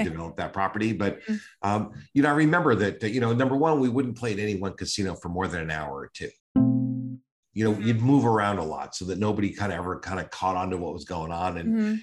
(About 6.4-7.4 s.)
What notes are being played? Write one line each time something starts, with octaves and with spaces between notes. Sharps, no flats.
B2 A3 C4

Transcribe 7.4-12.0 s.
You know, mm-hmm. you'd move around a lot so that nobody kind of ever kind of caught on to what was going on, and mm-hmm.